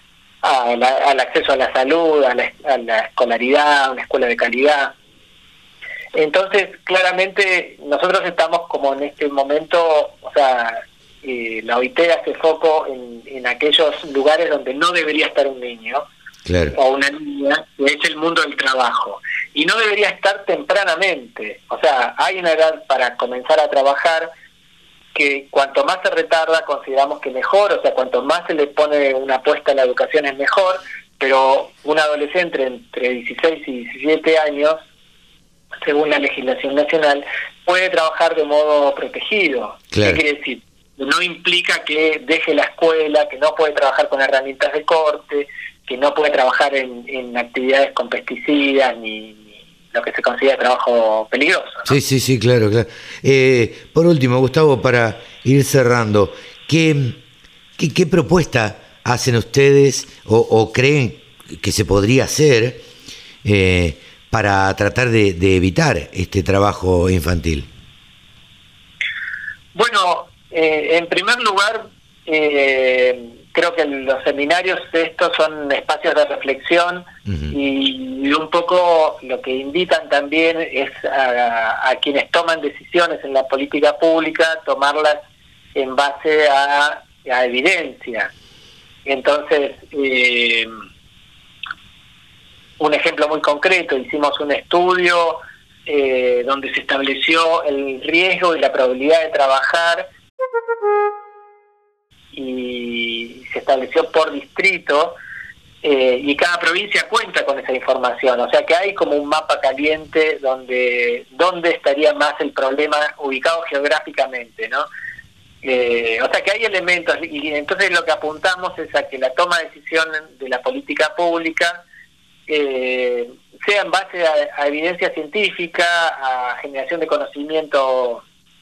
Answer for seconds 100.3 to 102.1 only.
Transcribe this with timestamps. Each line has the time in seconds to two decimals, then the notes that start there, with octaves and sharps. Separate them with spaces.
100.39 C5
100.53 A#4
100.67 A#4
100.81 G#4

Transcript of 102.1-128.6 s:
y se estableció por distrito eh, y cada provincia cuenta con esa información, o sea que hay como un mapa caliente donde dónde estaría más el problema ubicado geográficamente, ¿no? Eh, o sea que hay elementos y entonces lo que apuntamos es a que la toma de decisión de la política pública eh, sea en base a, evidencia científica, a generación de conocimiento